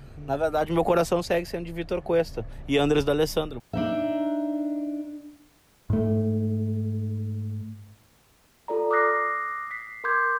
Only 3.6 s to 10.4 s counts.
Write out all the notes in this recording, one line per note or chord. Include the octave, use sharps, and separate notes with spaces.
D4 D#4 E5
G#2 A3
F4 A4 D5 A#5
D6 D#6 F6 F#6 A#6 C7
B6 C7
A#4 C6 D6 G6 G#6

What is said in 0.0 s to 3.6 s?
Na verdade, meu coração segue sendo de Vitor Cuesta e Andres D'Alessandro.